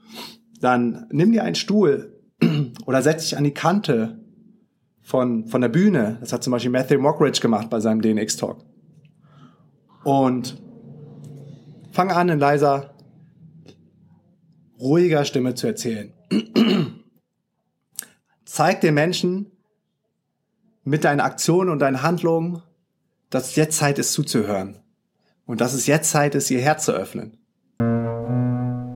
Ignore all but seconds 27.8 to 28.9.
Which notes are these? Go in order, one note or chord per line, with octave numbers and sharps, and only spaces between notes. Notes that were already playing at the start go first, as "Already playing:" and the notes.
Already playing: A#2
B2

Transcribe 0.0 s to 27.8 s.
Dann nimm dir einen Stuhl oder setz dich an die Kante von, von der Bühne. Das hat zum Beispiel Matthew Mockridge gemacht bei seinem DNX-Talk. Und fang an, in leiser, ruhiger Stimme zu erzählen. Zeig den Menschen, mit deinen Aktionen und deinen Handlungen, dass es jetzt Zeit ist zuzuhören. Und dass es jetzt Zeit ist, ihr Herz zu öffnen.